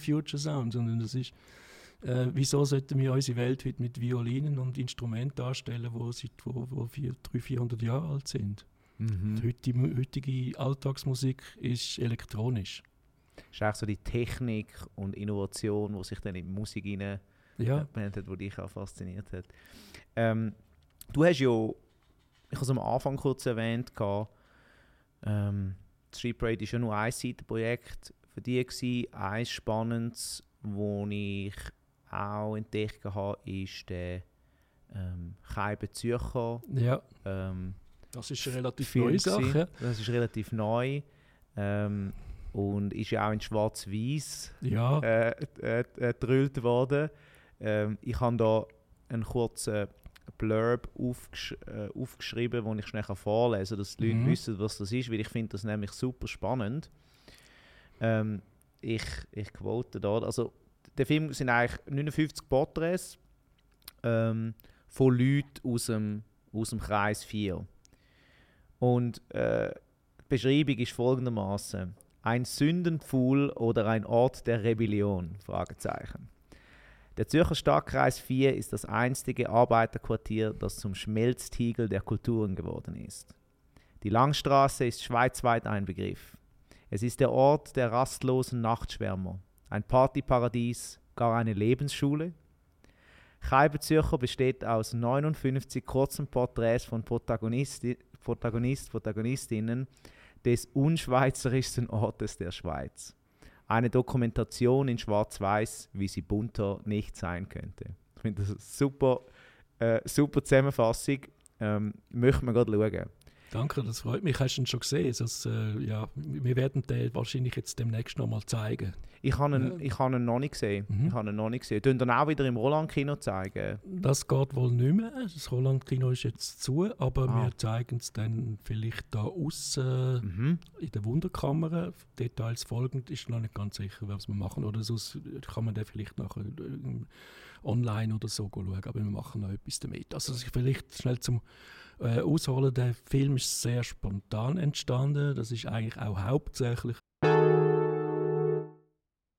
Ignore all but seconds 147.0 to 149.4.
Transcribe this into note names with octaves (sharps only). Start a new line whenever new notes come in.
D#3 F#4 G#4 A4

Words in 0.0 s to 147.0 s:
Future Sound, sondern das ist, äh, wieso sollten wir unsere Welt heute mit Violinen und Instrumenten darstellen, wo seit wo, wo 300, 400 Jahre alt sind? Mhm. Die heutige Alltagsmusik ist elektronisch ist auch so die Technik und Innovation, die sich dann in die Musik hinein ja. hat, die dich auch fasziniert hat. Ähm, du hast ja, ich habe es am Anfang kurz erwähnt, ähm, Street Parade war ja nur ein Seitenprojekt für dich. Ein spannendes, das ich auch entdeckt habe, ist der ähm, Keibe Zürcher. Ja. Ähm, das ist eine relativ neue Sache. Das ist relativ neu. Ähm, und ist ja auch in Schwarz-Weiß ja. äh, äh, äh, worden. Ähm, ich habe da einen kurzen Blurb aufgesch äh, aufgeschrieben, den ich schnell vorlesen kann, dass die mhm. Leute wissen, was das ist, weil ich finde das nämlich super spannend. Ähm, ich, ich quote da, also der Film sind eigentlich 59 Porträts ähm, von Leuten aus dem, aus dem Kreis 4. Und äh, die Beschreibung ist folgendermaßen: ein Sündenpfuhl oder ein Ort der Rebellion? Fragezeichen. Der Zürcher Stadtkreis 4 ist das einstige Arbeiterquartier, das zum Schmelztiegel der Kulturen geworden ist. Die Langstraße ist schweizweit ein Begriff. Es ist der Ort der rastlosen Nachtschwärmer, ein Partyparadies, gar eine Lebensschule. Kaiberzürcher besteht aus 59 kurzen Porträts von Protagonisti Protagonist, Protagonistinnen des unschweizerischsten Ortes der Schweiz. Eine Dokumentation in Schwarz-Weiß, wie sie bunter nicht sein könnte. Ich finde das eine super, äh, super Zusammenfassung. Ähm, möchte man gerade schauen. Danke, das freut mich. Hast du ihn schon gesehen? Das, äh, ja, wir werden den wahrscheinlich jetzt demnächst noch mal zeigen. Ich habe ihn, ja. hab ihn noch nicht gesehen. Mhm. Ich habe ihn noch nicht gesehen. Dann auch wieder im Roland-Kino zeigen? Das geht wohl nicht mehr. Das Roland-Kino ist jetzt zu, aber ah. wir zeigen es dann vielleicht da außen mhm. in der Wunderkammer. Details folgend ist noch nicht ganz sicher, was wir machen. Oder sonst kann man den vielleicht nachher äh, online oder so schauen. Aber wir machen noch etwas damit. Also vielleicht schnell zum äh, ausholen. Der Film ist sehr spontan entstanden. Das ist eigentlich auch hauptsächlich